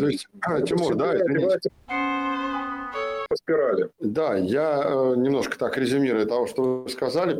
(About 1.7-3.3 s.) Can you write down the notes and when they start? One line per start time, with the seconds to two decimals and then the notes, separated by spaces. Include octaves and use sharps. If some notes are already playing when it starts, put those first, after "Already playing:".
1.89 B3 C#4 C5 F#5 C7 C#7
2.53 G5 G#5 D#6
2.93 A4 C#5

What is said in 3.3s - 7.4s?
по спирали. Да, я э, немножко так резюмирую того, что вы сказали.